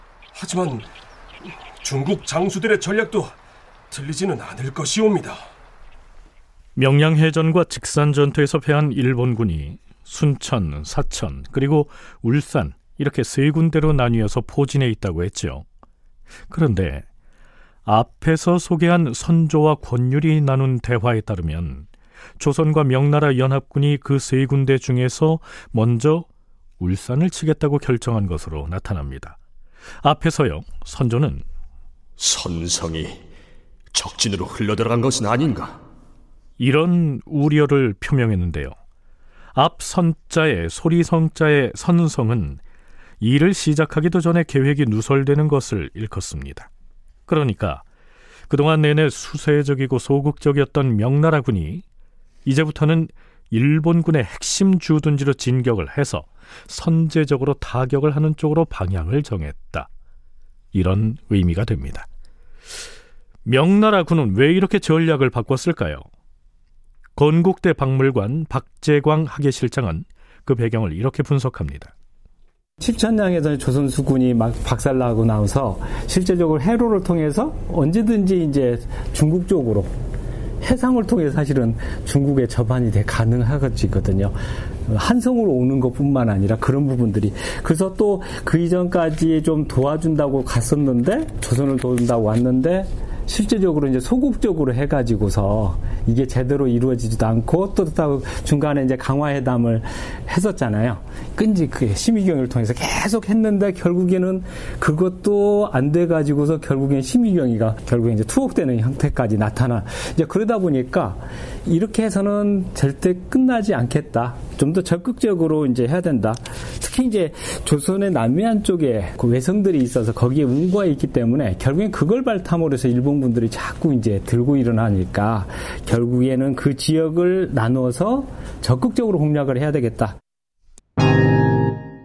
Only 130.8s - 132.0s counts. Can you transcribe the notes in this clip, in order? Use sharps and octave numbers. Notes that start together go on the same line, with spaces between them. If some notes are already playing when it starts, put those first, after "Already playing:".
A1 C3 D#3 G#5 A#5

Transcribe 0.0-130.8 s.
하지만 중국 장수들의 전략도 틀리지는 않을 것이옵니다. 명량해전과 직산전투에서 패한 일본군이 순천, 사천, 그리고 울산 이렇게 세 군데로 나뉘어서 포진해 있다고 했죠. 그런데 앞에서 소개한 선조와 권율이 나눈 대화에 따르면 조선과 명나라 연합군이 그 세 군데 중에서 먼저 울산을 치겠다고 결정한 것으로 나타납니다. 앞에서요, 선조는 선성이 적진으로 흘러들어간 것은 아닌가? 이런 우려를 표명했는데요. 앞 선자의 소리 성자의 선성은 일을 시작하기도 전에 계획이 누설되는 것을 일컫습니다. 그러니까 그동안 내내 수세적이고 소극적이었던 명나라군이 이제부터는 일본군의 핵심 주둔지로 진격을 해서 선제적으로 타격을 하는 쪽으로 방향을 정했다. 이런 의미가 됩니다. 명나라군은 왜 이렇게 전략을 바꿨을까요? 건국대 박물관 박재광 학예실장은 그 배경을 이렇게 분석합니다. 칠천량에서 조선 수군이 막 박살나고 나서 실제적으로 해로를 통해서 언제든지 이제 중국 쪽으로 해상을 통해 사실은 중국의 접안이 돼 가능하거든요. 한성으로 오는 것뿐만 아니라 그런 부분들이 그래서 또 그 이전까지 좀 도와준다고 갔었는데 조선을 도운다고 왔는데 실제적으로 이제 소극적으로 해가지고서 이게 제대로 이루어지지도 않고 또 중간에 이제 강화회담을 했었잖아요. 끈지 그 심의경을 통해서 계속 했는데 결국에는 그것도 안 돼가지고서 결국엔 심의경이가 결국에 이제 투옥되는 형태까지 나타나 이제 그러다 보니까 이렇게 해서는 절대 끝나지 않겠다. 좀 더 적극적으로 이제 해야 된다. 특히 이제 조선의 남해안 쪽에 그 외성들이 있어서 거기에 운구가 있기 때문에 결국엔 그걸 발탐으로 해서 일본 분들이 자꾸 이제 들고 일어나니까 결국에는 그 지역을 나누어서 적극적으로 공략을 해야 되겠다.